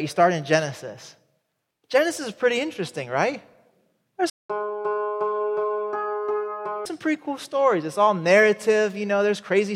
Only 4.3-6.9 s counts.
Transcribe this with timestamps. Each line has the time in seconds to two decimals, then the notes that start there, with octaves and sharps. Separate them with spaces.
4.49 G#3
4.85 G#3
5.20 G#3
5.57 G#3
5.93 G#4
6.28 G#4
6.65 G#3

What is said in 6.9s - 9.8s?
some pretty cool stories. It's all narrative, you know, there's crazy